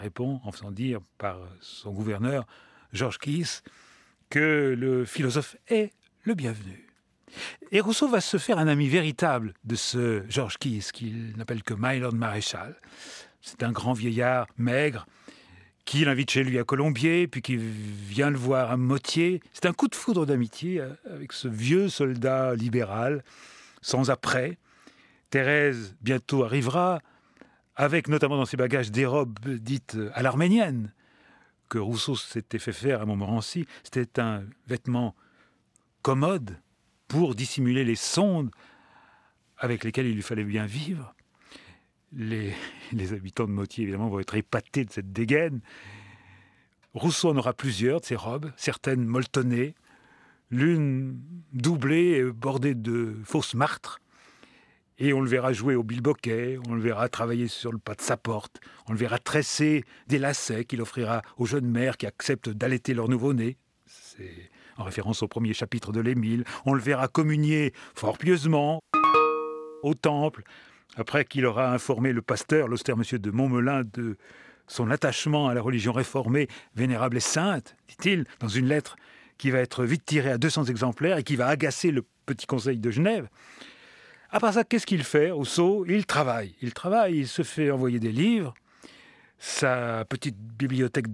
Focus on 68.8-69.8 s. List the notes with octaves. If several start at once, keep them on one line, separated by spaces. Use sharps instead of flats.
D#4 D#6
C#6
A#4 D#6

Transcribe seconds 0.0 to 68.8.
répond, en faisant dire par son gouverneur, Georges Kiss, que le philosophe est le bienvenu. Et Rousseau va se faire un ami véritable de ce Georges Kiss, qu'il n'appelle que Mylord Maréchal. C'est un grand vieillard maigre, qui l'invite chez lui à Colombier, puis qui vient le voir à Motier. C'est un coup de foudre d'amitié euh, avec ce vieux soldat libéral, sans après. Thérèse bientôt arrivera, avec notamment dans ses bagages des robes dites à l'arménienne, que Rousseau s'était fait faire à Montmorency. C'était un vêtement commode pour dissimuler les sondes avec lesquelles il lui fallait bien vivre les, habitants de Motier, évidemment, vont être épatés de cette dégaine. Rousseau en aura plusieurs de ces robes, certaines molletonnées, l'une doublée et bordée de fausses martres. Et on le verra jouer au bilboquet, on le verra travailler sur le pas de sa porte, on le verra tresser des lacets qu'il offrira aux jeunes mères qui acceptent d'allaiter leur nouveau-né. C'est en référence au premier chapitre de l'Émile. On le verra communier fort pieusement